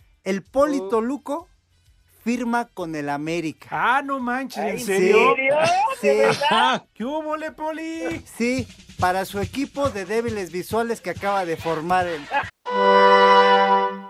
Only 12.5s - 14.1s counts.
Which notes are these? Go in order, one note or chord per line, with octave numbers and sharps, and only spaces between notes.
G3 B4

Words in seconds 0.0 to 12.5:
El Poli Oh. Toluco firma con el América. Ah, no manches, ¿en ¿En serio? serio? Sí. ¿De verdad? ¿Qué hubo, le, Poli? Sí, para su equipo de débiles visuales que acaba de formar el-